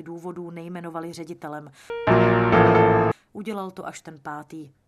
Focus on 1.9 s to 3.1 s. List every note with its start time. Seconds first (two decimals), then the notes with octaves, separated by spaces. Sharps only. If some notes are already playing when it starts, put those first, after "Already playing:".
Already playing: A#4
2.07 A#1 A#2 F#3 A#3
2.52 A1 A2 F3 A#3 A4
2.75 A4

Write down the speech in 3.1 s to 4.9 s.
Udělal to až ten pátý